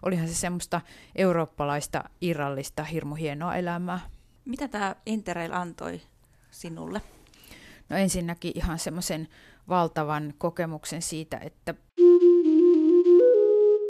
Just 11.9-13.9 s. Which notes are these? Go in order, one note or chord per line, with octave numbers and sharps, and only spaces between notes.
F4
F4
D#4
F4
D#4
F4
F4
B4
G#4